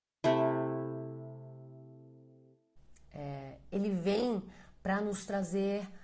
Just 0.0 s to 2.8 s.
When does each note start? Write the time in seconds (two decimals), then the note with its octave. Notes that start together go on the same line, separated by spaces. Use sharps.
0.24 C3 A3 E4